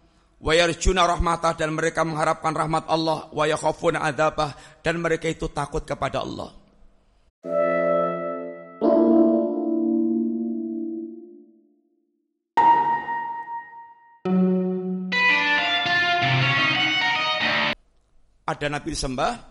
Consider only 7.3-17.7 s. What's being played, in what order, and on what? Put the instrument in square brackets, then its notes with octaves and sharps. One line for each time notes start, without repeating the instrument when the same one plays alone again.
[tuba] F2 [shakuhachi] D5 [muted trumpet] E5
[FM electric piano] A3 A#3 D4 E4 F4
[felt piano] A#5
[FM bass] F#3
[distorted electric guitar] B4
D4
F5
F4
C3
C#4
D#4
F#5
A#4
D#5
D2